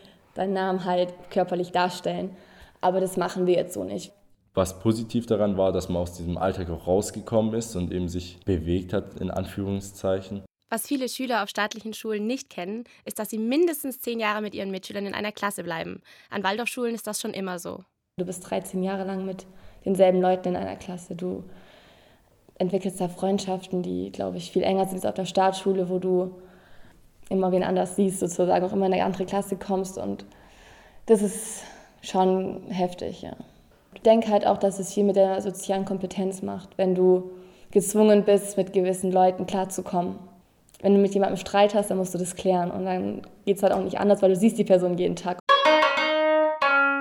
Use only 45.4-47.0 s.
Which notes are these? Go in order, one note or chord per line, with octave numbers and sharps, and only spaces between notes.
C#5
D#4
C#4
D#4
C#4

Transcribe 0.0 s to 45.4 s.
deinen Namen halt körperlich darstellen. Aber das machen wir jetzt so nicht. Was positiv daran war, dass man aus diesem Alltag auch rausgekommen ist und eben sich bewegt hat, in Anführungszeichen. Was viele Schüler auf staatlichen Schulen nicht kennen, ist, dass sie mindestens zehn Jahre mit ihren Mitschülern in einer Klasse bleiben. An Waldorfschulen ist das schon immer so. Du bist 13 Jahre lang mit denselben Leuten in einer Klasse. Du entwickelst da Freundschaften, die, glaube ich, viel enger sind als auf der Startschule, wo du immer wen anders siehst, sozusagen auch immer in eine andere Klasse kommst. Und das ist schon heftig, ja. Ich denke halt auch, dass es viel mit der sozialen Kompetenz macht, wenn du gezwungen bist, mit gewissen Leuten klarzukommen. Wenn du mit jemandem Streit hast, dann musst du das klären. Und dann geht es halt auch nicht anders, weil du siehst die Person jeden Tag